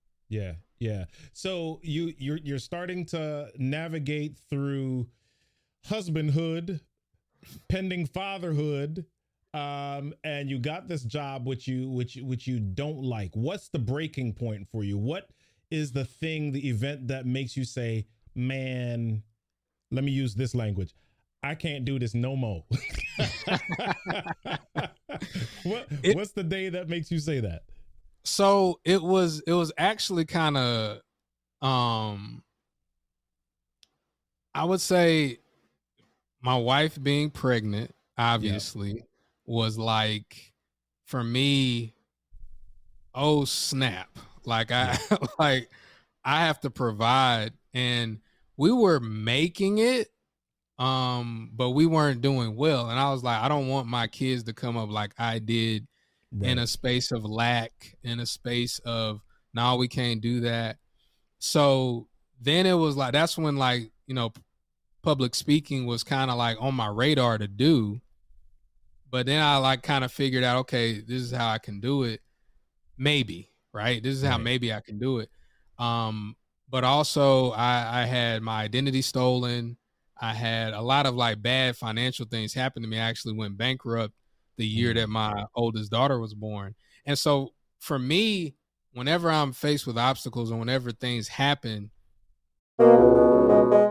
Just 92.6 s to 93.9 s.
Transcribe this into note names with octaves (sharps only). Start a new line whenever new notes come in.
B2 A#3
C#2
B2
C#2
B2 G#3
G#3